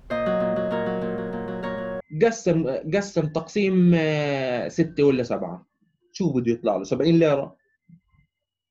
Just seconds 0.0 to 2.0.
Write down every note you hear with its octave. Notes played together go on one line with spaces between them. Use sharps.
A#2 C5 D#5
F#3
A#2
F#3
A#2 A#4 C#5
F#3
A#2
F#3
A#2
F#3
A#2 A#4 C#5
F#3